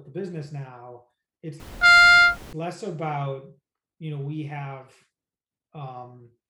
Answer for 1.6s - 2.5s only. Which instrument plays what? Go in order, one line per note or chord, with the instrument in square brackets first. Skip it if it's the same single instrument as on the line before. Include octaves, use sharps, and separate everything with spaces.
[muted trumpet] F5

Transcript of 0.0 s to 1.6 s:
the business now it's